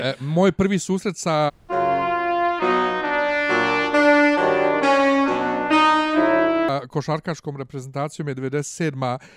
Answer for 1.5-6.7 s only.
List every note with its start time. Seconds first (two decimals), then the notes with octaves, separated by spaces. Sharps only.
1.71 F#2 C#3 F#3 F4
2.60 B2 F#3 D#4
3.04 D4
3.49 A#2 F#3
3.94 D4
4.38 G2 D#3 F#3 D4
4.82 C#4
5.26 B2 F#3 D4
5.71 D#4
6.15 F#2 D3 F#3 E4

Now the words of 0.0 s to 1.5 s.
E, moj prvi susret sa